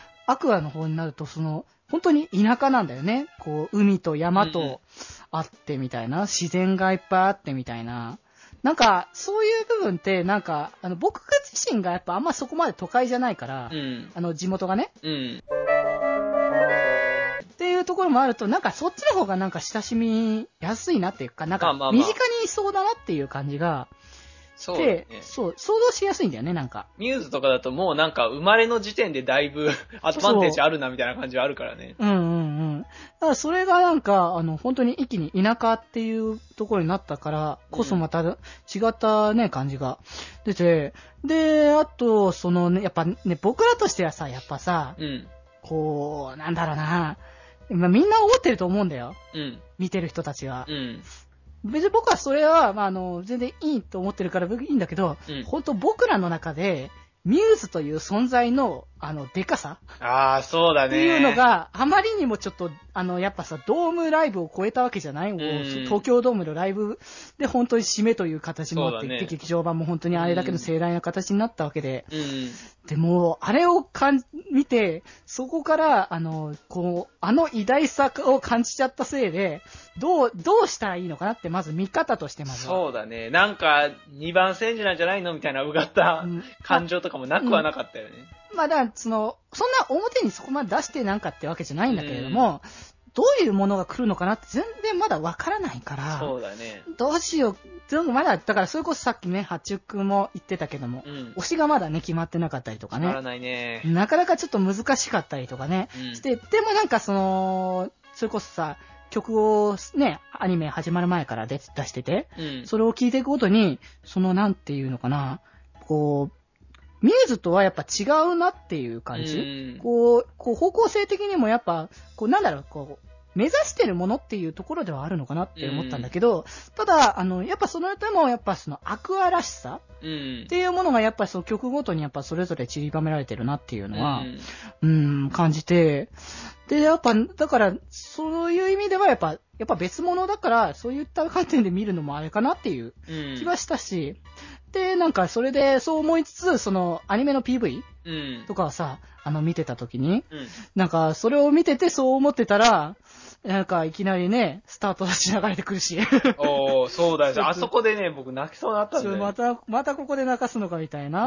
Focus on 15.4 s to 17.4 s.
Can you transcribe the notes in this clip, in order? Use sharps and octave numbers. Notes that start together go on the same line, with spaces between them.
D3 C5 D5
D3 D5 E5
G#3 D5 E5
C#4 D5 E5
G#3
C#4 D5 E5
D3 C#5 D#5
C5
G#3 B4 C#5
C3
C3
C3